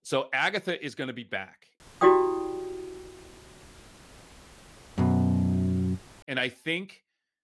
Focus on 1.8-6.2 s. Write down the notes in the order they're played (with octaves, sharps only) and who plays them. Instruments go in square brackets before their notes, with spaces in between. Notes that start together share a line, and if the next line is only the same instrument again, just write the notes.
[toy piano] E4 F#4 G4 D5 G5 D#6
[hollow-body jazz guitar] F#2 B2